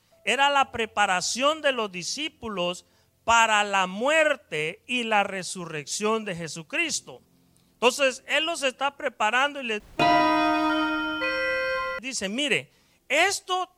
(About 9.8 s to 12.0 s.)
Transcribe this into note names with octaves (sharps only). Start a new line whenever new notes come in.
D#4 F5 B5 D#7
F6
C5 B6 D#7